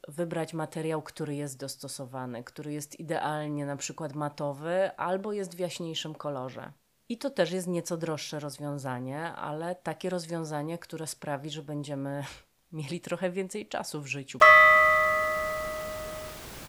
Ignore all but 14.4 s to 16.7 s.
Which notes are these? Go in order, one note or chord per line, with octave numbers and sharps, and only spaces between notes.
D#5 C#6 D#6 E6 B6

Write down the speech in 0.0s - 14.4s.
wybrać materiał, który jest dostosowany, który jest idealnie na przykład matowy albo jest w jaśniejszym kolorze. I to też jest nieco droższe rozwiązanie, ale takie rozwiązanie, które sprawi, że będziemy mieli trochę więcej czasu w życiu